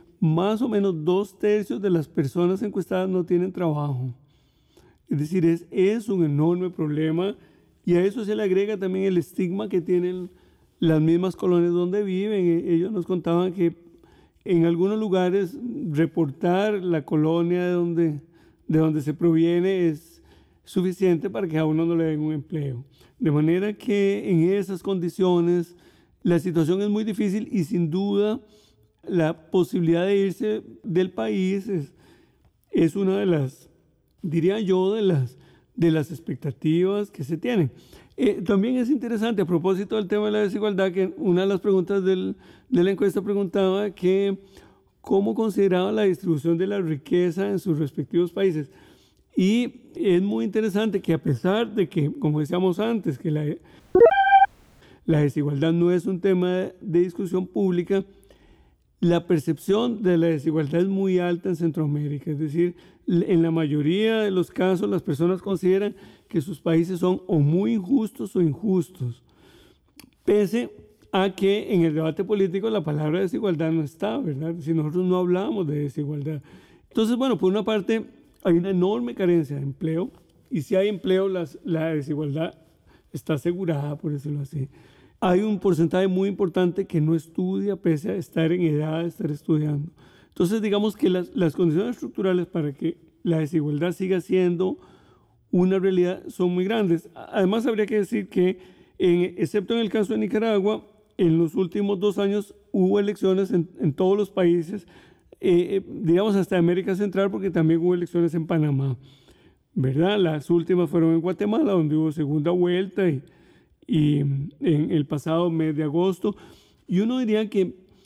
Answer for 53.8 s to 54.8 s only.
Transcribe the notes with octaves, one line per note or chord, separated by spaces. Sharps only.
F#4
A#4
E5
G5